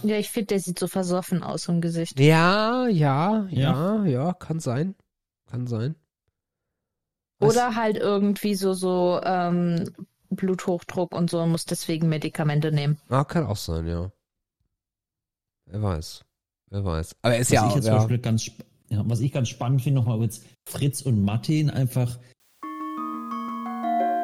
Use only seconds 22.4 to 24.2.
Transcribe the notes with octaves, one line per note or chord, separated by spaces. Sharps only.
D#4 C#6
D#4 C#6
A#3 D#6
A#3
A#3 C#6
A#3 C#6
A#3 F#5
D#4 F5
F#4 C#5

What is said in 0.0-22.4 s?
Ja, ich finde, der sieht so versoffen aus im Gesicht. Ja, ja, ja, Ja. ja, kann sein. Kann sein. Was- Oder halt irgendwie so, so ähm, Bluthochdruck und so und muss deswegen Medikamente nehmen. Ah, kann auch sein, ja. Wer weiß. Wer weiß. Aber er ist Was ja ich auch, jetzt zum ja. Beispiel ganz, ja, was ich ganz spannend finde, nochmal jetzt Fritz und Martin einfach,